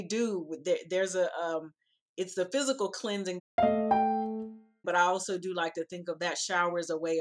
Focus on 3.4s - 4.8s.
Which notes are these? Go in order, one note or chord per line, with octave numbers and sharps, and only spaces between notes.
F5
A3 D#5
G5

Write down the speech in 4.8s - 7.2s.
but I also do like to think of that shower as a way